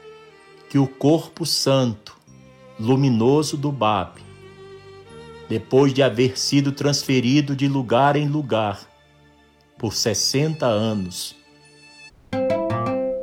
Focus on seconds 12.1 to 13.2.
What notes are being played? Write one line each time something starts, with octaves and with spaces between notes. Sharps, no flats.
C4
E4
A#2
C4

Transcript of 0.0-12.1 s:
que o corpo santo luminoso do Bab, depois de haver sido transferido de lugar em lugar por 60 anos,